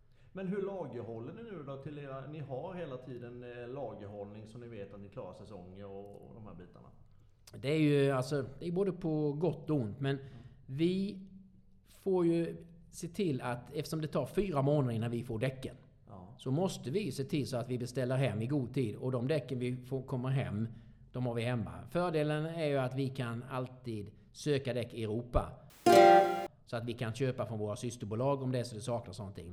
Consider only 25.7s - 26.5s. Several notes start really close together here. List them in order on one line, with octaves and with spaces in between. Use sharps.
F4 G4 G3 F3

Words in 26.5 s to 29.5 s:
Så att vi kan köpa från våra systerbolag om det är så det saknas någonting.